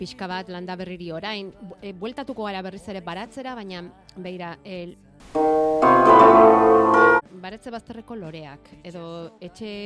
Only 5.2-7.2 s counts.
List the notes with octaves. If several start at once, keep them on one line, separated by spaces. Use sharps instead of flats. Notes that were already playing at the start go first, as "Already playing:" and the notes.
D#3
C3 B3 F4 C#6
A2 F3 B4 B5
A3 C#4
A#4 A5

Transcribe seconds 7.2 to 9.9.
baratze bazterreko loreak, edo etxe